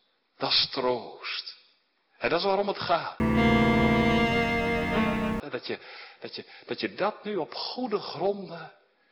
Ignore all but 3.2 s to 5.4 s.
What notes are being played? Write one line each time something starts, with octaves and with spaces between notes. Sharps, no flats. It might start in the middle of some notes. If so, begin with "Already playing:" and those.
Already playing: D2 C3 E3
A#3
F#2 D#3
A3